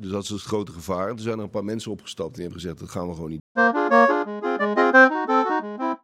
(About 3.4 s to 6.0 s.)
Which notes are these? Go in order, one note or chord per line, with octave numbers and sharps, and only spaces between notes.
A#3 C5
D4 F4 G#4
A#3 C#5
D4 F4 G#4
G#3
C4 F4 G#4
G#3 D5
C4 F4 G#4 D#5
C4 C5
D#4 F#4
C4 A4
D#4 F#4
G#3
C4 E4